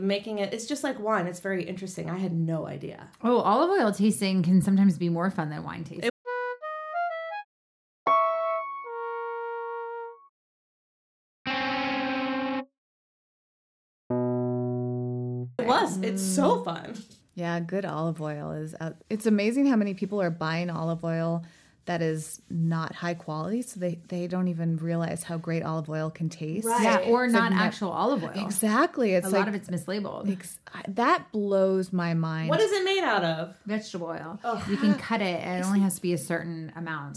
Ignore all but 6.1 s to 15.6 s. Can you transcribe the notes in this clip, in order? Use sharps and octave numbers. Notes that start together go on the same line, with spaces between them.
B4
D#5
F5
E5
G#5
E5 C#6
A#4
C4 C#4
B2